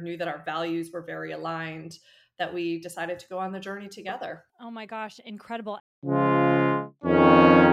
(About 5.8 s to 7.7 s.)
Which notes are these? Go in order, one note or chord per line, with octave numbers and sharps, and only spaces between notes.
C#3 F3 G#3 F4
F2 D#3 C#4